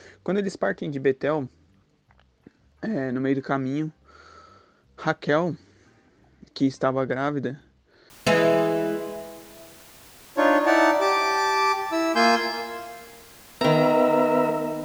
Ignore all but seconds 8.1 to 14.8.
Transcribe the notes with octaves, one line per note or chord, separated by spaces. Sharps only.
E3 G#3
D4 D#4 F4 C#5
D#4 E4 D5 F#5 A5
G4 A5 D6
E4 E6
A#3 F4 G#5 C6 E6 G6
D#3 B3 A#4 E5 A#5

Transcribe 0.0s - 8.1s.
Quando eles partem de Betel, é, no meio do caminho, Raquel, que estava grávida,